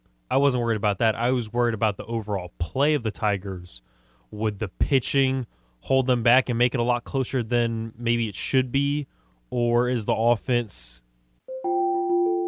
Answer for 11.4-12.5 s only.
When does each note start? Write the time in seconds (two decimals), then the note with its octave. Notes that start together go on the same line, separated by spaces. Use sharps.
11.48 C5
11.64 F4 G5
11.80 F4
11.94 F4
12.10 F4
12.26 A4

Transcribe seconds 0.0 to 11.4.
I wasn't worried about that. I was worried about the overall play of the Tigers. Would the pitching hold them back and make it a lot closer than maybe it should be? Or is the offense